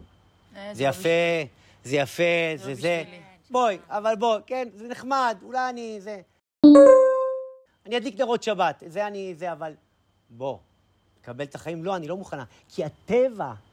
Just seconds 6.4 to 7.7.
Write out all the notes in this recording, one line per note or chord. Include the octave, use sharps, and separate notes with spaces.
D4
C#5
C5